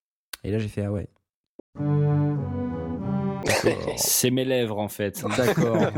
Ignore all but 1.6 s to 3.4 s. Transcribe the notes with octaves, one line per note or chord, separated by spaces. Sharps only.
G2 D3
G2
F#2 C#3 B3
E2 C#3
F#2 C#3 G3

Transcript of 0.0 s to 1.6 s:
Et là, j'ai fait ah ouais,